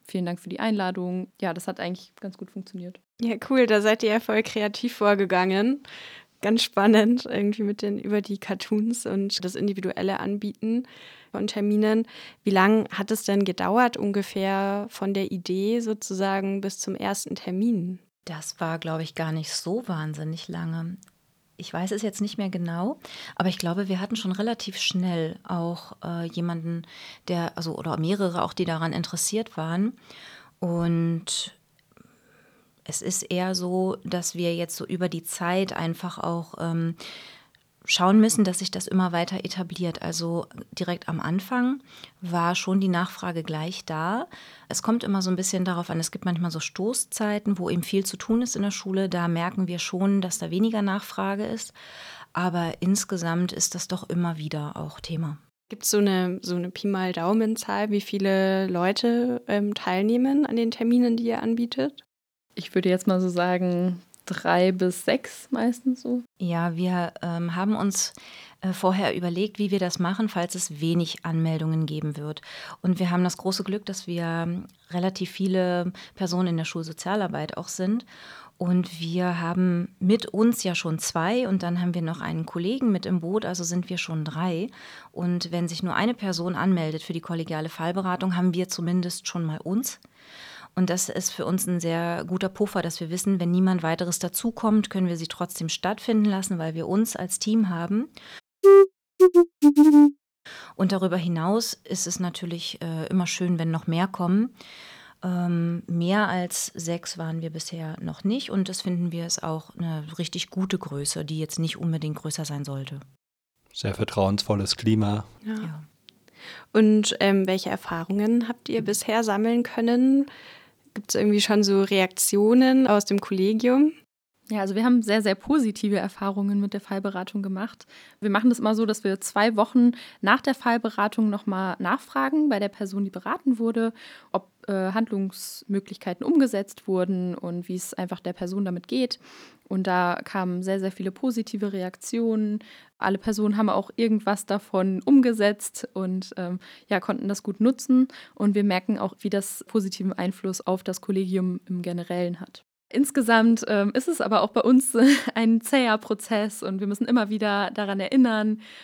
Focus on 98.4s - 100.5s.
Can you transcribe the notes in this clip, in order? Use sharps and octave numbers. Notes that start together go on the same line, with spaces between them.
G4
F#4
F4
D4
D4
D#4
D4